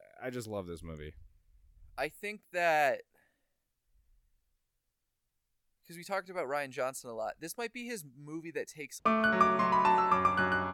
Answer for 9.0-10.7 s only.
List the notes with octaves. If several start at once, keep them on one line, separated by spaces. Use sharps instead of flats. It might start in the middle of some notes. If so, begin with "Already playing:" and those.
A3 D6
F#6
F#3
D6
F#3 C6
B5
F#3 A5
E6
F#2 D6
D6
F#2 F#6
F#6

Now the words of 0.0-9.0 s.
I just love this movie. I think that because we talked about Rian Johnson a lot, this might be his movie that takes